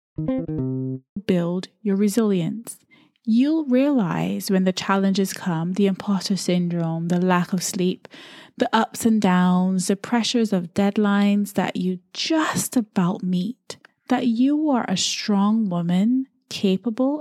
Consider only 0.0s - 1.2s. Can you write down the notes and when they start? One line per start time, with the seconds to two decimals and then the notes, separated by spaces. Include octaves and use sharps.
0.18 D#3
0.28 C4
0.38 E3
0.48 D#3
0.58 C3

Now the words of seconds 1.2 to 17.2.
build your resilience. You'll realize when the challenges come the imposter syndrome, the lack of sleep, the ups and downs, the pressures of deadlines that you just about meet, that you are a strong woman capable